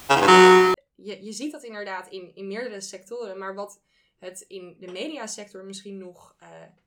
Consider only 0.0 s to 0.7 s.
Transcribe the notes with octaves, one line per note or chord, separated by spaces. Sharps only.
C#3
E2
G2
F#3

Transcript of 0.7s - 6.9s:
je, je ziet dat inderdaad in, in meerdere sectoren. Maar wat het in de mediasector misschien nog... eh,